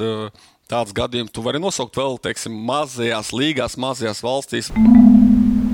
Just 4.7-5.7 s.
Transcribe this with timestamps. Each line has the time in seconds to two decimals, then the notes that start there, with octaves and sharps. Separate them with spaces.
4.76 A3
4.85 B3
4.95 G#3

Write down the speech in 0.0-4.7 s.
uh, tāds gadījums. Tu vari nosaukt vēl, teiksim, mazajās līgās, mazajās valstīs.